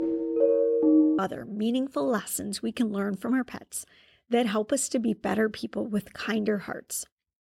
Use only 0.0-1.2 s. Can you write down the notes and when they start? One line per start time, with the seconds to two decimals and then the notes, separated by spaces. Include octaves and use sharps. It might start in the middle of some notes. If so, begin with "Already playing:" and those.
Already playing: E4 A#4 C#5
0.36 A#4 C#5
0.83 D#4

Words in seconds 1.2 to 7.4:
other meaningful lessons we can learn from our pets that help us to be better people with kinder hearts.